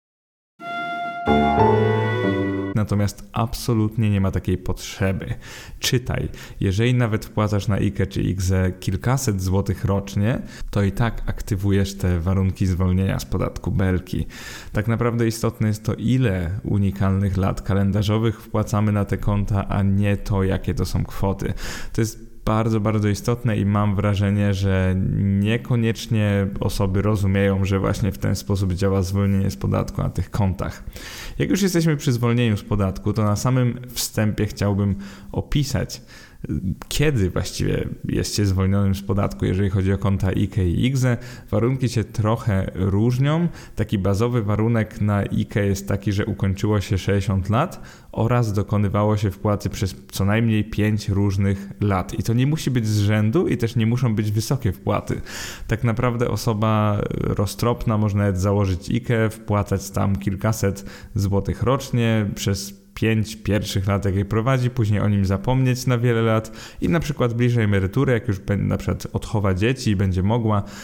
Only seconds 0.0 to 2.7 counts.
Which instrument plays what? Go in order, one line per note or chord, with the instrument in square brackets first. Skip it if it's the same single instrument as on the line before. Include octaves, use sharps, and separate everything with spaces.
[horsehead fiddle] F5
[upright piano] D2 [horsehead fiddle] F5
[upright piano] A2 G#3 A5 [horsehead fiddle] F#4 B4
[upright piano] G2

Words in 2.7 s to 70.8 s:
natomiast absolutnie nie ma takiej potrzeby. Czytaj, jeżeli nawet wpłacasz na IKE czy kilka kilkaset złotych rocznie, to i tak aktywujesz te warunki zwolnienia z podatku belki. Tak naprawdę istotne jest to, ile unikalnych lat kalendarzowych wpłacamy na te konta, a nie to, jakie to są kwoty. To jest bardzo, bardzo istotne i mam wrażenie, że niekoniecznie osoby rozumieją, że właśnie w ten sposób działa zwolnienie z podatku na tych kontach. Jak już jesteśmy przy zwolnieniu z podatku, to na samym wstępie chciałbym opisać, kiedy właściwie jest się zwolnionym z podatku, jeżeli chodzi o konta IKE i IGZE. Warunki się trochę różnią. Taki bazowy warunek na IKE jest taki, że ukończyło się 60 lat oraz dokonywało się wpłaty przez co najmniej 5 różnych lat. I to nie musi być z rzędu i też nie muszą być wysokie wpłaty. Tak naprawdę osoba roztropna może nawet założyć IKE, wpłacać tam kilkaset złotych rocznie przez pięć pierwszych lat, jak je prowadzi, później o nim zapomnieć na wiele lat i na przykład bliżej emerytury, jak już na przykład odchowa dzieci i będzie mogła